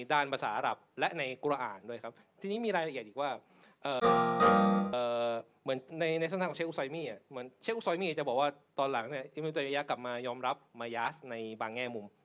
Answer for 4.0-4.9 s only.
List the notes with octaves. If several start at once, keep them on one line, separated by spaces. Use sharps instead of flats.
C3 F3 A#3
G2 F3 A#3 D#4